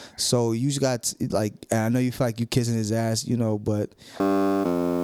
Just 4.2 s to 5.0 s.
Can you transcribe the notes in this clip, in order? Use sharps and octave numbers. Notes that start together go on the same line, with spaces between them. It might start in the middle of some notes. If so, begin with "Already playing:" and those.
Already playing: G2
F2